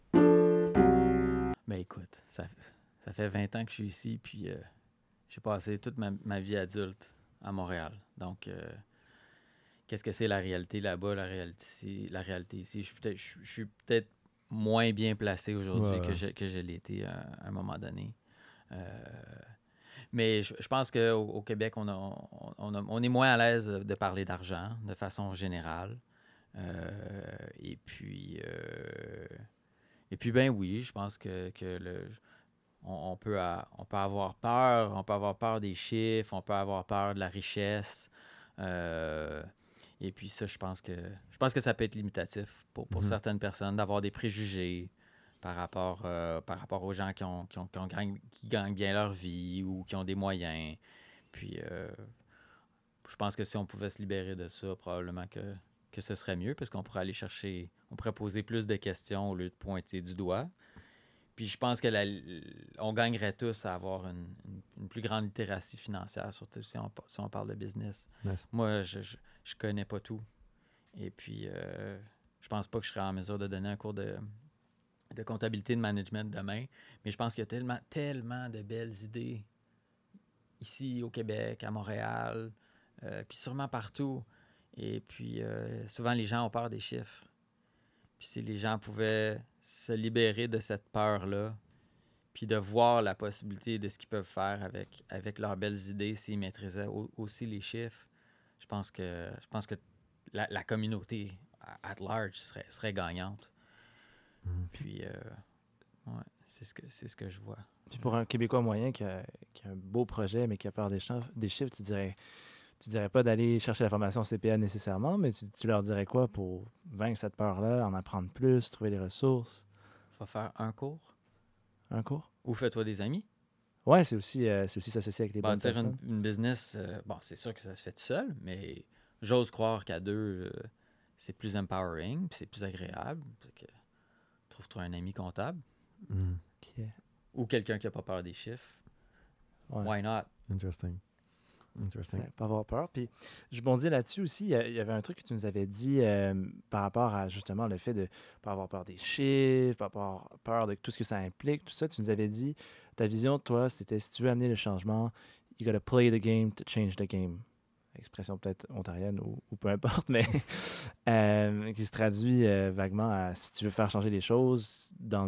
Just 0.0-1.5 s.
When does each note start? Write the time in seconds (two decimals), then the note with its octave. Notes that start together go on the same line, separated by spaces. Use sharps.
0.14 F3 D4 A4
0.75 C2 F#3